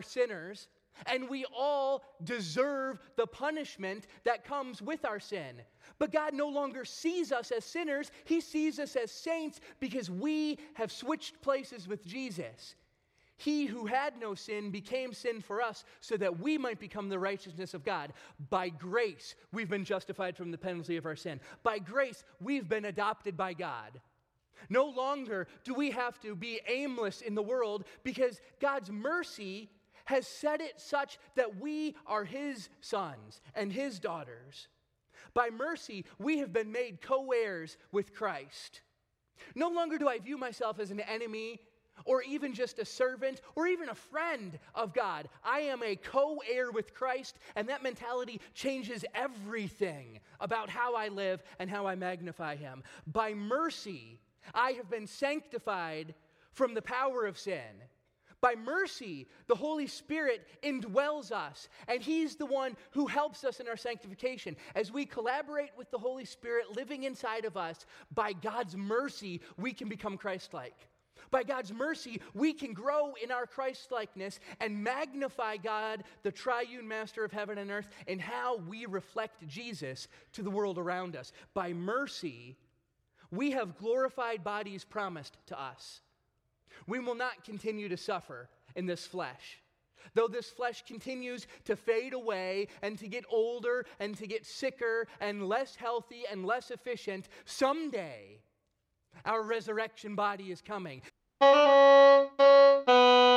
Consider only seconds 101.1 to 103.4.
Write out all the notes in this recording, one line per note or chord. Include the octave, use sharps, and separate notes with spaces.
C#4
D4
C#4
C#4
B3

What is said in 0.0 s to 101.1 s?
sinners, and we all deserve the punishment that comes with our sin. But God no longer sees us as sinners, He sees us as saints because we have switched places with Jesus. He who had no sin became sin for us so that we might become the righteousness of God. By grace, we've been justified from the penalty of our sin. By grace, we've been adopted by God. No longer do we have to be aimless in the world because God's mercy has set it such that we are his sons and his daughters. By mercy, we have been made co heirs with Christ. No longer do I view myself as an enemy or even just a servant or even a friend of God. I am a co heir with Christ, and that mentality changes everything about how I live and how I magnify Him. By mercy, I have been sanctified from the power of sin. By mercy, the Holy Spirit indwells us, and He's the one who helps us in our sanctification. As we collaborate with the Holy Spirit living inside of us, by God's mercy, we can become Christ like. By God's mercy, we can grow in our Christ likeness and magnify God, the triune master of heaven and earth, in how we reflect Jesus to the world around us. By mercy, we have glorified bodies promised to us. We will not continue to suffer in this flesh. Though this flesh continues to fade away and to get older and to get sicker and less healthy and less efficient, someday our resurrection body is coming,